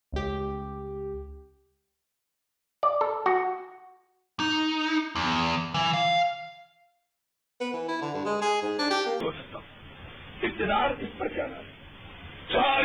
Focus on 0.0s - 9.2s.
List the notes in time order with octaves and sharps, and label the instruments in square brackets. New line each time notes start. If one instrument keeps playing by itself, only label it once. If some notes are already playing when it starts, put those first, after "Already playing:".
[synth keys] C#2 G4
[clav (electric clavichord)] D5
A4
F#4
[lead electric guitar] D#4
E2
E3
F5
[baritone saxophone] B3
E3
E4
D3
G2
G#3
G#4
G#2
D4
G4
A#3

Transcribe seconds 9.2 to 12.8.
ہو سکتا۔ اقتدار اس پر کیا نام چار